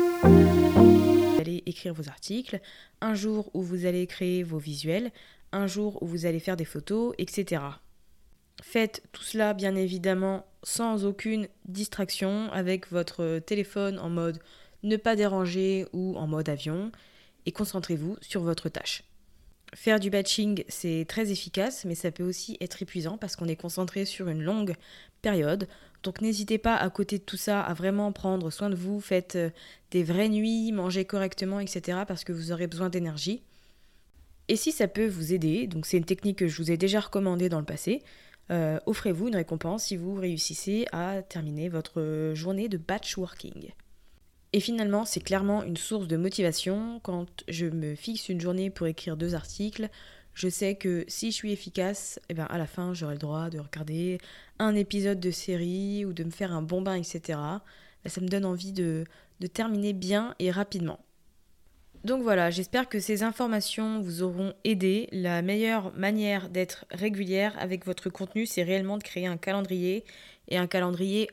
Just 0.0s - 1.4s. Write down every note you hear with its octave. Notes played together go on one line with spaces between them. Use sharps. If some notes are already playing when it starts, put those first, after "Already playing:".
Already playing: F4
F2 F3 A#3 D#4 G4
G2 G3 A#3 F4